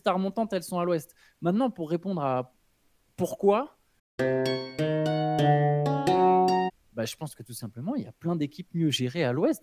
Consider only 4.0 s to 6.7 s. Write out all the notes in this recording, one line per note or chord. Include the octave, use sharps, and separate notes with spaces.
C3
C#6
D#3
F#5
D3
C#4
F#3
A#5